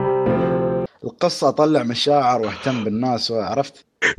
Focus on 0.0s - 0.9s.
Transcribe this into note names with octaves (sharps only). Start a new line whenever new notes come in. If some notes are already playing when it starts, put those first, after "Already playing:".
Already playing: C3 G3 C4
D2 C3 F3 C4